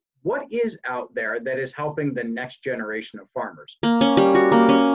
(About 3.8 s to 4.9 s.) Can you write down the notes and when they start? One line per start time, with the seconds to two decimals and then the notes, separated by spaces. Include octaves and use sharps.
3.83 A#3
4.01 C#4
4.17 G3
4.35 F#4
4.52 A#3
4.69 C#4